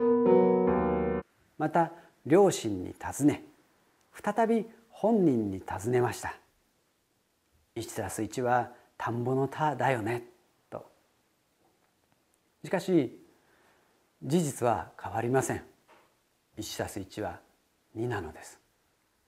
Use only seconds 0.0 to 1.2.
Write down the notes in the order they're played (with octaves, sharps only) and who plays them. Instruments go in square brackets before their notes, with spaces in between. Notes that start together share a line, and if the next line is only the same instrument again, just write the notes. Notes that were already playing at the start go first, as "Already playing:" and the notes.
Already playing: [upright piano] B3 [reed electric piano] A#4
[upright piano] F#3 [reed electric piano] B4
[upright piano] D#2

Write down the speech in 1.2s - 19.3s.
また両親に尋ね再び本人に尋ねました。1たす1は田んぼの田だよね。と。しかし事実は変わりません。1たす1は 2なのです。